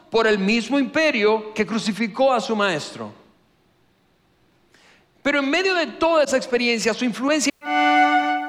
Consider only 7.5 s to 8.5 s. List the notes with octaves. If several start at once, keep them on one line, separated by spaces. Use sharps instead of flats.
D4 F#5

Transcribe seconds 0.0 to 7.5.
por el mismo imperio que crucificó a su maestro. Pero en medio de toda esa experiencia su influencia